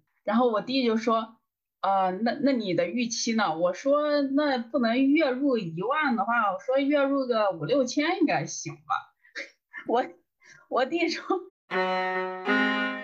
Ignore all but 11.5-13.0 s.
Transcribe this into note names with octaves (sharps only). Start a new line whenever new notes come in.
F#3 F#4
G#3 C4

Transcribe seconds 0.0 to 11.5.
然后我弟就说啊，那那你的预期呢？我说那不能月入一万的话，我说月入个五六千应该行吧。我我弟说